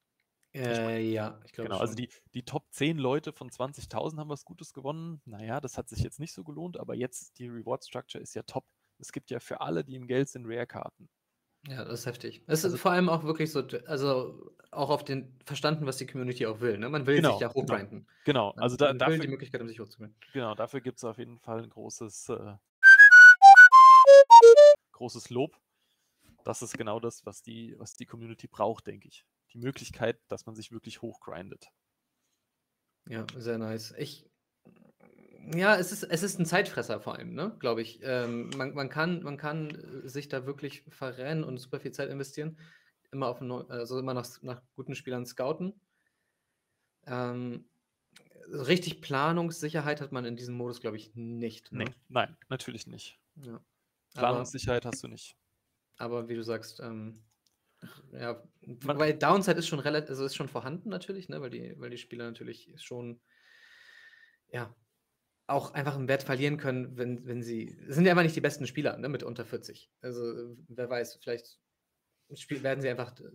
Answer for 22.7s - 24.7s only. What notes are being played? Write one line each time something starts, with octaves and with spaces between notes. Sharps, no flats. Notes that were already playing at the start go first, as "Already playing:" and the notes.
G6
G#6
F#6
G5
F#6
C6
C#5
A#5
A#4
D5